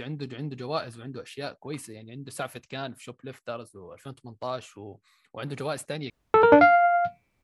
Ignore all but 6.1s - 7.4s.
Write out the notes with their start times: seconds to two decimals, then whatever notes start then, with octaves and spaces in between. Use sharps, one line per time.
6.34 A4
6.43 A#4
6.52 D4
6.61 F5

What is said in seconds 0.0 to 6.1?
عنده عنده جوائز وعنده أشياء كويسة. يعني عنده سعفة كان في Shoplifters و2018 و... وعنده جوائز تانية